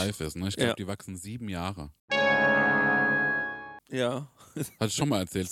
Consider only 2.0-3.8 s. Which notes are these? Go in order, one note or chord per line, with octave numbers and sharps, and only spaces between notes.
D2 G#2 C#3 C#5 G#5